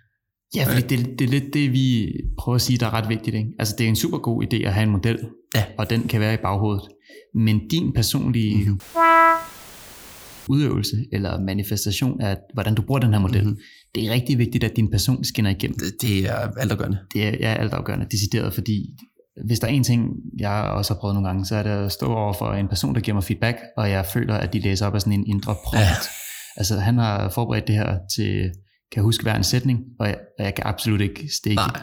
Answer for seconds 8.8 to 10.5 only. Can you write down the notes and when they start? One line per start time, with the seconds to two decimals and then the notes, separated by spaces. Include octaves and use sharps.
8.96 E4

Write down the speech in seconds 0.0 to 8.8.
Ja, fordi det, det er lidt det, vi prøver at sige, der er ret vigtigt. Ikke? Altså, det er en super god idé at have en model, Ja. og den kan være i baghovedet. Men din personlige Mhm. mm-hmm.